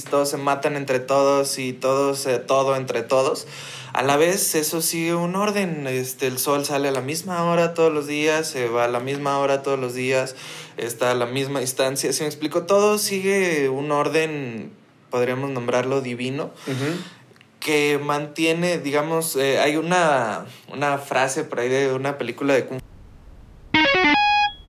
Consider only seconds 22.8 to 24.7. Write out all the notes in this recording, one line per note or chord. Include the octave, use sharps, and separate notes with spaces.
D#4
C#5
F#4
D4
G#5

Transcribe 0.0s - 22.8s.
todos se matan entre todos y todos, todo entre todos, a la vez eso sigue un orden. Este, el sol sale a la misma hora todos los días, se va a la misma hora todos los días, está a la misma distancia. Si me explico, todo sigue un orden podríamos nombrarlo divino, que mantiene, digamos, eh, hay una, una frase por ahí de una película de Kung